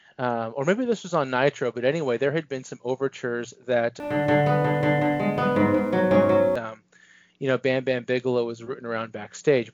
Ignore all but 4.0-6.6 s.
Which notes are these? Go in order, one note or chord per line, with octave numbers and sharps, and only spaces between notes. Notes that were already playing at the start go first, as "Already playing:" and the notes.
Already playing: D4
D3
D3
B3
D3
D3
D3
G#3
B3
G#2
G#2
F#3
G#2 C#4
F#3